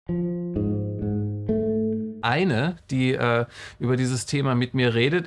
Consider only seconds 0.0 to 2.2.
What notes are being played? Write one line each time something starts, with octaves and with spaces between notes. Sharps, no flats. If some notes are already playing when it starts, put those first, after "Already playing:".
F3
G#2
G#2
A3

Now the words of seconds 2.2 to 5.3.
eine, die äh, über dieses Thema mit mir redet.